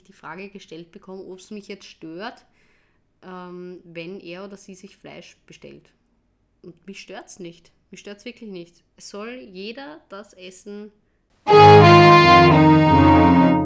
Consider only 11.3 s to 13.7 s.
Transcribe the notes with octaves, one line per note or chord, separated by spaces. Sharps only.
G#2 D#3 G#4
F4
F2 D#3
D#4
F2 C#3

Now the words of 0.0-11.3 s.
die Frage gestellt bekomme, ob es mich jetzt stört, ähm, wenn er oder sie sich Fleisch bestellt. Und mich stört es nicht. Mich stört es wirklich nicht. Es soll jeder das essen,